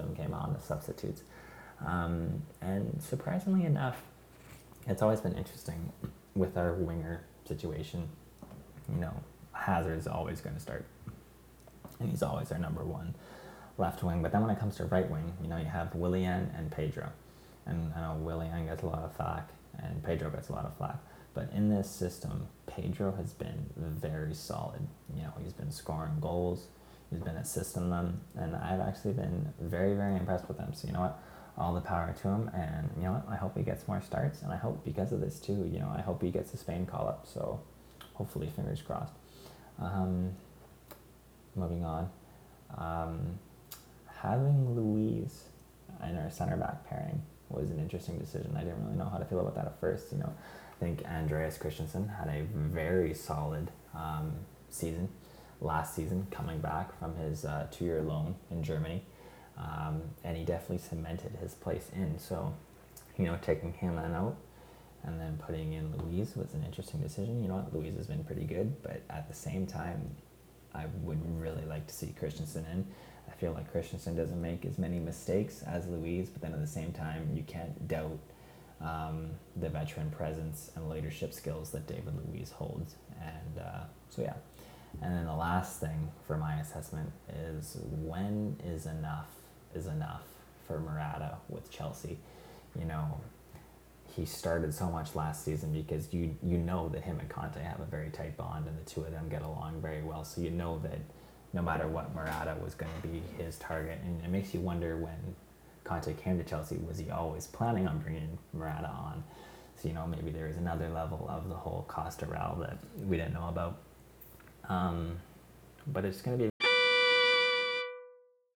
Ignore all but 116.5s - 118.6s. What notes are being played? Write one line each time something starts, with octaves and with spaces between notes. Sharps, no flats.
B4 D6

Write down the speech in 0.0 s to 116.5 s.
them came on as substitutes. Um, and surprisingly enough, it's always been interesting with our winger situation. You know, Hazard is always going to start, and he's always our number one left wing. But then when it comes to right wing, you know, you have Willian and Pedro, and I know Willian gets a lot of flack, and Pedro gets a lot of flack. But in this system, Pedro has been very solid. You know, he's been scoring goals, he's been assisting them, and I've actually been very, very impressed with him. So you know what? all the power to him. And you know what? I hope he gets more starts. And I hope because of this too, you know, I hope he gets a Spain call up. So hopefully, fingers crossed. Um, moving on. Um, having Luiz in our center back pairing was an interesting decision. I didn't really know how to feel about that at first. You know, I think Andreas Christensen had a very solid um, season last season, coming back from his uh, two-year loan in Germany. Um, and he definitely cemented his place in. So, you know, taking him out and then putting in Luiz was an interesting decision. You know what, Luiz has been pretty good, but at the same time, I would really like to see Christensen in. I feel like Christensen doesn't make as many mistakes as Luiz, but then at the same time, you can't doubt um, the veteran presence and leadership skills that David Luiz holds. And uh, so, yeah. And then the last thing for my assessment is when is enough is enough for Morata with Chelsea. You know, he started so much last season because you you know that him and Conte have a very tight bond and the two of them get along very well. So you know that no matter what, Morata was going to be his target, and it makes you wonder when Conte came to Chelsea, was he always planning on bringing Morata on? So you know maybe there is another level of the whole Costa Rel that we didn't know about. Um, but it's going to be